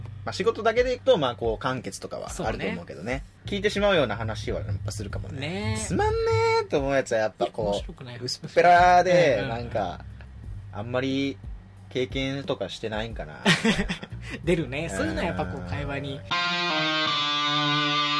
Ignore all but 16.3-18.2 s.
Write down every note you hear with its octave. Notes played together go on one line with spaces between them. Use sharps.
F3
D#3
D3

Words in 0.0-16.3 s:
まあ仕事だけでいくと、まあこう、完結とかはあると思うけどね。聞いてしまうような話はやっぱするかもね。ねつまんねーと思うやつはやっぱこう、薄っぺらでう、んなんか、あんまり経験とかしてないんかな。出るね。そういうのはやっぱこう会話に。